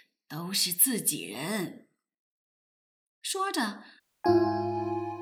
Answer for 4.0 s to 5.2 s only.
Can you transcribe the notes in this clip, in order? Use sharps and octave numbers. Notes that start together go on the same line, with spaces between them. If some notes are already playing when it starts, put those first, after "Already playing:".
G#2 E4 F4 G#5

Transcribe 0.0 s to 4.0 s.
都是自己人。”说着，